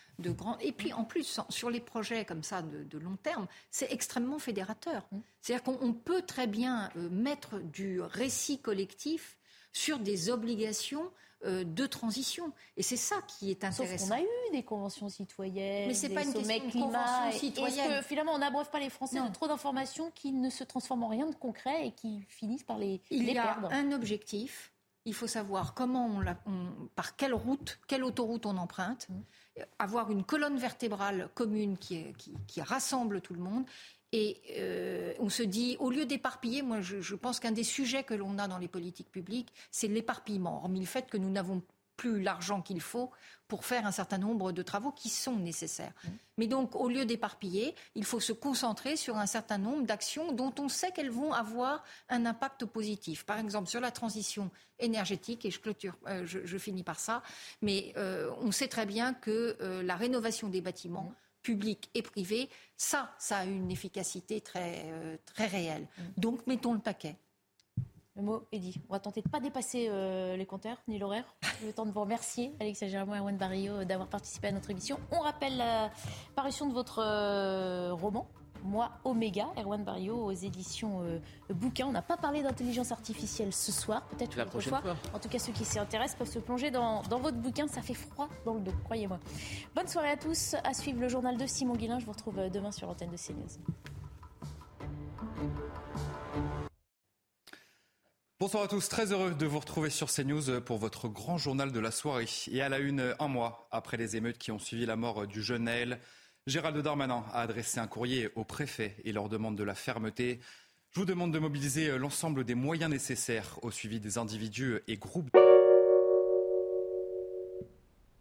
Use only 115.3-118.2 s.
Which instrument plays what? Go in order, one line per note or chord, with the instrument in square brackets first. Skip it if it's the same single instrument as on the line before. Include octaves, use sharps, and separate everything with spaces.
[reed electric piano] F#4 A#4 C#5 D5